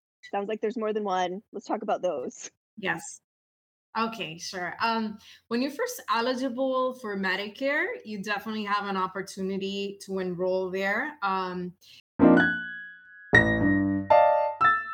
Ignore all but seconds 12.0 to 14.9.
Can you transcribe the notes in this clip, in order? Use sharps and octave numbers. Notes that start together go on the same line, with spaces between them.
F3 A#3 C4 D4 D#4
F#6 G#6
A1 A#6
G2
D5 D#5 F5 A5
E6 A6